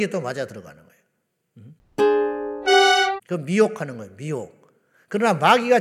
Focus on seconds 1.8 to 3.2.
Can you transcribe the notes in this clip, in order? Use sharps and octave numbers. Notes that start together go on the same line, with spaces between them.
D4 G#4 C5
G4 F#5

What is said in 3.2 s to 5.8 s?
그 미혹하는 거예요. 미혹. 그러나 마귀가